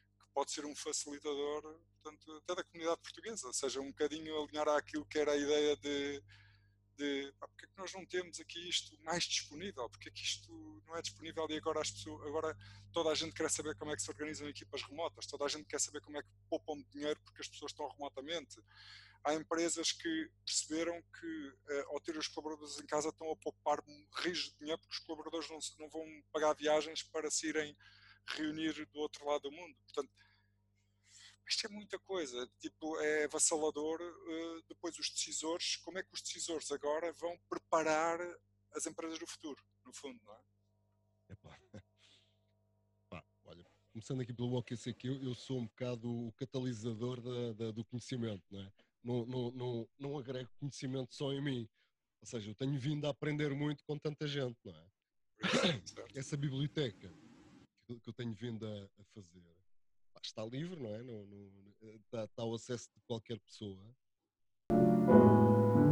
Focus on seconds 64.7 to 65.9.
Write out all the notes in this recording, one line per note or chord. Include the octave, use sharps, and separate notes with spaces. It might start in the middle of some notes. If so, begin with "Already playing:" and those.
Already playing: C#3 F#3 A3 D4 F4
A2 G#3 B3 F#4 B4
D3